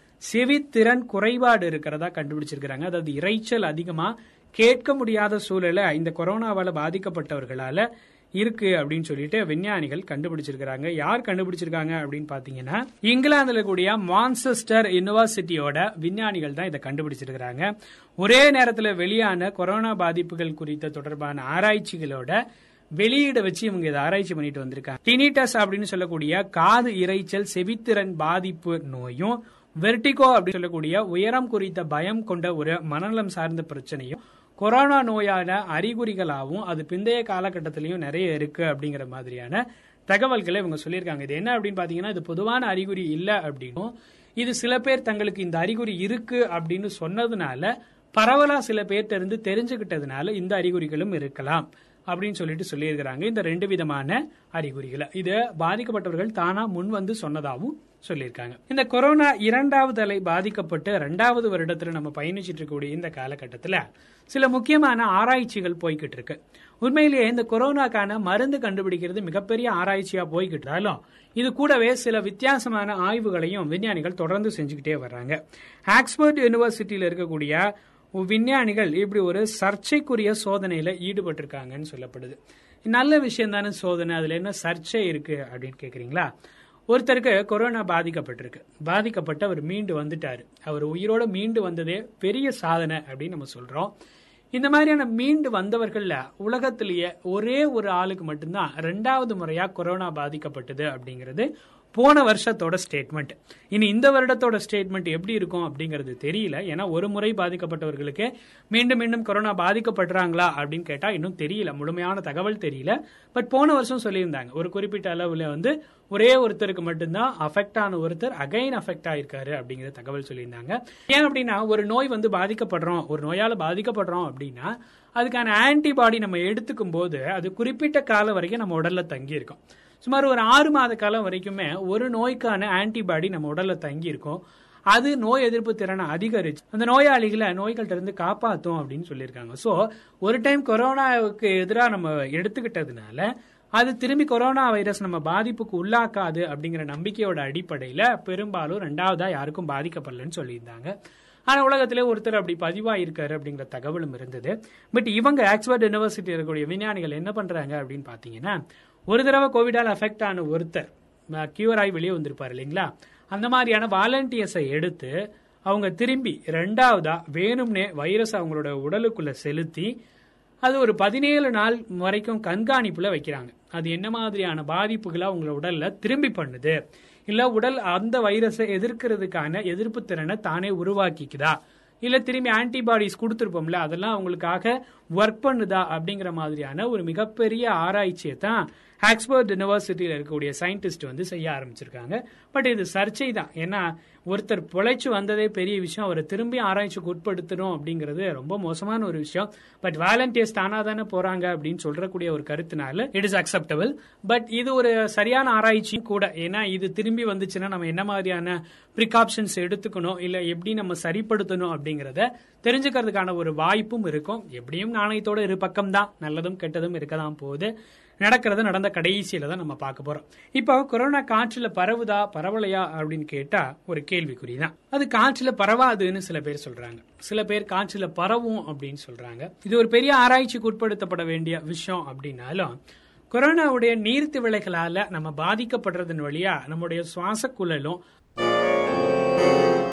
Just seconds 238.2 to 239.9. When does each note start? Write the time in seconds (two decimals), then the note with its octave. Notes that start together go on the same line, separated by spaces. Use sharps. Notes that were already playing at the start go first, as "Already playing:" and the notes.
238.38 A#2 F3 G#3 C#4 D5
238.62 C#5
238.87 F#2 C#3 F3 A3 C4 C5
239.36 F#2 C#3 F3 A3 C4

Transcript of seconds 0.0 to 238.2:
செவித்திறன் குறைபாடு இருக்கிறதா கண்டுபிடிச்சிருக்கிறாங்க. அதாவது இறைச்சல் அதிகமா கேட்க முடியாத சூழல இந்த கொரோனாவால பாதிக்கப்பட்டவர்களால இருக்கு அப்படின்னு சொல்லிட்டு விஞ்ஞானிகள் கண்டுபிடிச்சிருக்காங்க யார் கண்டுபிடிச்சிருக்காங்க அப்படின்னு பாத்தீங்கன்னா இங்கிலாந்துல கூடிய மான்செஸ்டர் யூனிவர்சிட்டியோட விஞ்ஞானிகள் தான் இதை கண்டுபிடிச்சிருக்காங்க ஒரே நேரத்தில் வெளியான கொரோனா பாதிப்புகள் குறித்த தொடர்பான ஆராய்ச்சிகளோட வெளியீட வச்சு இவங்க இதை ஆராய்ச்சி பண்ணிட்டு வந்திருக்காங்க. டினிட்டஸ் அப்படின்னு சொல்லக்கூடிய காது இறைச்சல் செவித்திறன் பாதிப்பு நோயும் வெர்டிகோ அப்படின்னு சொல்லக்கூடிய உயரம் குறித்த பயம் கொண்ட ஒரு மனநலம் சார்ந்த பிரச்சனையும் கொரோனா நோயான அறிகுறிகளாகவும் அது பிந்தைய காலகட்டத்திலையும் நிறைய இருக்கு அப்படிங்கிற மாதிரியான தகவல்களை இவங்க சொல்லியிருக்காங்க. இது என்ன அப்படின்னு பாத்தீங்கன்னா இது பொதுவான அறிகுறி இல்ல அப்படின்னும். இது சில பேர் தங்களுக்கு இந்த அறிகுறி இருக்கு அப்படின்னு சொன்னதுனால பரவலா சில பேர்ட்ட இருந்து தெரிஞ்சுக்கிட்டதுனால இந்த அறிகுறிகளும் இருக்கலாம். அப்படின்னு சொல்லிட்டு சொல்லியிருக்கிறாங்க. இந்த ரெண்டு விதமான அறிகுறிகளை. இது பாதிக்கப்பட்டவர்கள் தானா முன் வந்து சொன்னதாகவும் சொல்லியிருக்காங்க. இந்த கொரோனா இரண்டாவது அலை பாதிக்கப்பட்டு இரண்டாவது வருடத்துல நம்ம பயணிச்சிட்டு இருக்கக்கூடிய இந்த காலகட்டத்தில் சில முக்கியமான ஆராய்ச்சிகள் போய்கிட்டு இருக்கு. உண்மையிலேயே இந்த கொரோனாக்கான மருந்து கண்டுபிடிக்கிறது மிகப்பெரிய ஆராய்ச்சியா போய்கிட்டாலும் இது கூடவே சில வித்தியாசமான ஆய்வுகளையும் விஞ்ஞானிகள் தொடர்ந்து செஞ்சுக்கிட்டே வர்றாங்க. ஆக்ஸ்போர்ட் யூனிவர்சிட்டியில் இருக்கக்கூடிய விஞ்ஞானிகள் இப்படி ஒரு சர்ச்சைக்குரிய சோதனையில ஈடுபட்டிருக்காங்கன்னு சொல்லப்படுது. நல்ல விஷயம் தானே சோதனை அதுல என்ன சர்ச்சை இருக்கு அப்படின்னு கேக்குறீங்களா? ஒருத்தருக்கு கொரோனா பாதிக்கப்பட்டிருக்கு. பாதிக்கப்பட்டு அவர் மீண்டு வந்துட்டாரு. அவர் உயிரோட மீண்டு வந்ததே பெரிய சாதனை அப்படின்னு நம்ம சொல்றோம். இந்த மாதிரியான மீண்டு வந்தவர்கள்ல உலகத்திலேயே ஒரே ஒரு ஆளுக்கு மட்டும்தான் ரெண்டாவது முறையா கொரோனா பாதிக்கப்பட்டது அப்படிங்கிறது போன வருஷத்தோட ஸ்டேட்மெண்ட் இனி இந்த வருடத்தோட ஸ்டேட்மெண்ட் எப்படி இருக்கும் அப்படிங்கிறது தெரியல. ஏன்னா ஒரு முறை பாதிக்கப்பட்டவர்களுக்கு மீண்டும் மீண்டும் கொரோனா பாதிக்கப்படுறாங்களா அப்படின்னு கேட்டா இன்னும் தெரியல. முழுமையான தகவல் தெரியல. பட் போன வருஷம் சொல்லியிருந்தாங்க. ஒரு குறிப்பிட்ட அளவுல வந்து ஒரே ஒருத்தருக்கு மட்டும்தான் அஃபெக்ட் ஆன ஒருத்தர் அகைன் அஃபெக்ட் ஆயிருக்காரு அப்படிங்கிற தகவல் சொல்லியிருந்தாங்க. ஏன் அப்படின்னா ஒரு நோய் வந்து பாதிக்கப்படுறோம். ஒரு நோயால பாதிக்கப்படுறோம் அப்படின்னா அதுக்கான ஆன்டிபாடி நம்ம எடுத்துக்கும் போது அது குறிப்பிட்ட காலம் வரைக்கும் நம்ம உடல்ல தங்கி இருக்கும் சுமார் ஒரு ஆறு மாத காலம் வரைக்குமே ஒரு நோய்க்கான ஆன்டிபாடி நம்ம உடல்ல தங்கி இருக்கும் அது நோய் எதிர்ப்பு திறனை அதிகரிச்சு அந்த நோயாளிகளை நோய்கள்ட்ட இருந்து காப்பாத்தும் அப்படின்னு சொல்லியிருக்காங்க. ஸோ ஒரு டைம் கொரோனாவுக்கு எதிராக நம்ம எடுத்துக்கிட்டதுனால அது திரும்பி கொரோனா வைரஸ் நம்ம பாதிப்புக்கு உள்ளாக்காது அப்படிங்கிற நம்பிக்கையோட அடிப்படையில பெரும்பாலும் ரெண்டாவதா யாருக்கும் பாதிக்கப்படலன்னு சொல்லியிருந்தாங்க. ஆனா உலகத்திலே ஒருத்தர் அப்படி பதிவாயிருக்காரு அப்படிங்கிற தகவலும் இருந்தது. பட் இவங்க ஆக்ஸ்போர்ட் யூனிவர்சிட்டி இருக்கக்கூடிய விஞ்ஞானிகள் என்ன பண்றாங்க அப்படின்னு பாத்தீங்கன்னா ஒரு தடவை கோவிடால் அஃபெக்ட் ஆன ஒருத்தர் கியூர் ஆகி வெளியே வந்திருப்பார் இல்லைங்களா? அந்த மாதிரியான வாலண்டியர்ஸை எடுத்து அவங்க திரும்பி ரெண்டாவதா வேணும்னே வைரஸ் அவங்களோட உடலுக்குள்ள செலுத்தி அது ஒரு பதினேழு நாள் வரைக்கும் கண்காணிப்புல வைக்கிறாங்க. அது என்ன மாதிரியான பாதிப்புகளை உங்களோட உடல்ல திரும்பி பண்ணுது? இல்ல உடல் அந்த வைரஸை எதிர்க்கிறதுக்கான எதிர்ப்பு திறனை தானே உருவாக்கிக்குதா? இல்ல திரும்பி ஆன்டிபாடிஸ் கொடுத்துருப்போம்ல அதெல்லாம் அவங்களுக்காக ஒர்க் பண்ணுதா அப்படிங்கிற மாதிரியான ஒரு மிகப்பெரிய ஆராய்ச்சியை தான் ஆக்ஸ்போர்ட் யூனிவர்சிட்டியில் இருக்கக்கூடிய சயின்டிஸ்ட் வந்து செய்ய ஆரம்பிச்சிருக்காங்க. பட் இது சர்ச்சை தான். ஏன்னா ஒருத்தர் பிழைச்சு வந்ததே பெரிய விஷயம். அவரை திரும்பி ஆராய்ச்சிக்கு உட்படுத்தணும் அப்படிங்கிறது ரொம்ப மோசமான ஒரு விஷயம். பட் வாலண்டியர்ஸ் தானா தானே போறாங்க அப்படின்னு சொல்றக்கூடிய ஒரு கருத்துனால இட் இஸ் அக்செப்டபிள் பட் இது ஒரு சரியான ஆராய்ச்சி கூட. ஏன்னா இது திரும்பி வந்துச்சுன்னா நம்ம என்ன மாதிரியான ப்ரிகாப்ஷன்ஸ் எடுத்துக்கணும்? இல்ல எப்படி நம்ம சரிப்படுத்தணும் அப்படிங்கறத தெரிஞ்சுக்கிறதுக்கான ஒரு வாய்ப்பும் இருக்கும். எப்படியும் நாணயத்தோட இரு பக்கம் தான் நல்லதும் கெட்டதும் இருக்கதான் போகுது. நடக்கிறது நடந்த கடைசியில தான் நம்ம பார்க்க போறோம். இப்போ கொரோனா காற்றுல பரவுதா பரவலையா அப்படின்னு கேட்டா ஒரு கேள்விக்குறி தான் அது காற்றுல பரவாதுன்னு சில பேர் சொல்றாங்க. சில பேர் காற்றுல பரவும் அப்படின்னு சொல்றாங்க. இது ஒரு பெரிய ஆராய்ச்சிக்கு உட்படுத்தப்பட வேண்டிய விஷயம் அப்படின்னாலும் கொரோனாவுடைய நீர்த்து விலைகளால நம்ம பாதிக்கப்படுறதன் வழியா நம்முடைய சுவாச குழலும்